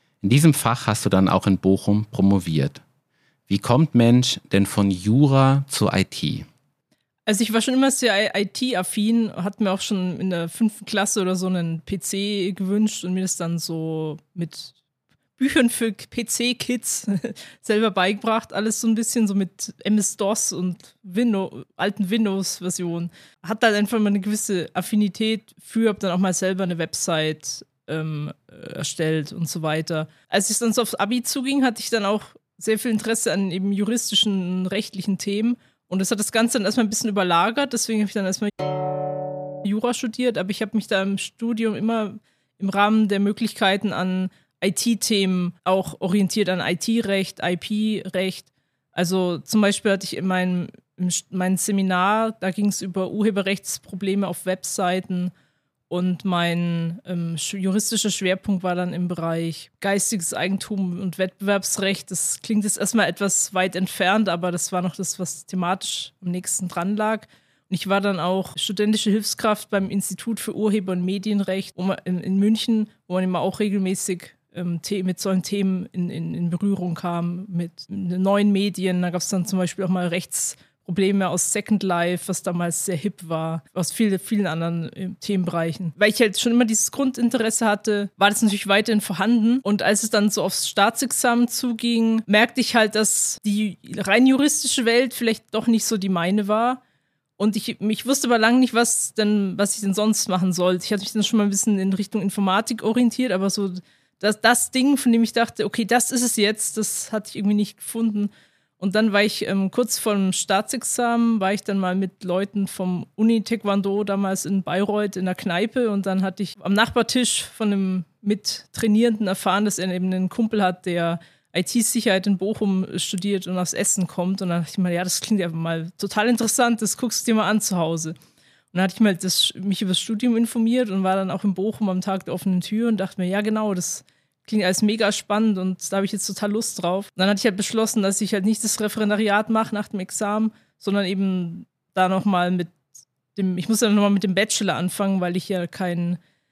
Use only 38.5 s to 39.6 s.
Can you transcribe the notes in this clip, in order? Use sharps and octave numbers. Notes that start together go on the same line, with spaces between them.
D3 F#3 C6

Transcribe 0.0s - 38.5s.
In diesem Fach hast du dann auch in Bochum promoviert. Wie kommt Mensch denn von Jura zu IT? Also ich war schon immer sehr IT-affin, hatte mir auch schon in der fünften Klasse oder so einen PC gewünscht und mir das dann so mit Büchern für PC-Kids selber beigebracht. Alles so ein bisschen so mit MS-DOS und Windows, alten Windows-Versionen. Hat dann einfach mal eine gewisse Affinität für, hab dann auch mal selber eine Website ähm, erstellt und so weiter. Als es dann so aufs Abi zuging, hatte ich dann auch sehr viel Interesse an eben juristischen, rechtlichen Themen. Und das hat das Ganze dann erstmal ein bisschen überlagert, deswegen habe ich dann erstmal